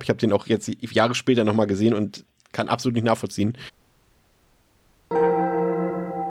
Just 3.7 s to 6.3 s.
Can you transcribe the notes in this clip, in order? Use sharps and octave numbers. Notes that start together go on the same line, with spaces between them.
F3 E4 A#4 G5